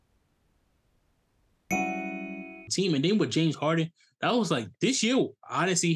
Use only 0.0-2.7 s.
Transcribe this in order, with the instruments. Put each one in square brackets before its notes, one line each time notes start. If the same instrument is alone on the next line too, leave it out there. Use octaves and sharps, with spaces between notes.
[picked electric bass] F#3 G3 C#4 [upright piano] E4 F#4 F#5 [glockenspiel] C#7 D#7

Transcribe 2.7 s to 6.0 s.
team. And then with James Harden, that was like this year, I didn't see